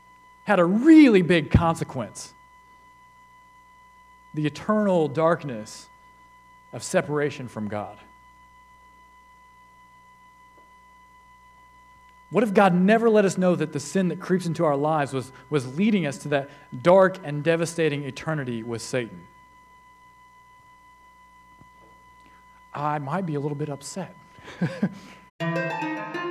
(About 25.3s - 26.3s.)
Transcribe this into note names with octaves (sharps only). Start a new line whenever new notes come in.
E3
C5
A5
D#4
G#3
F4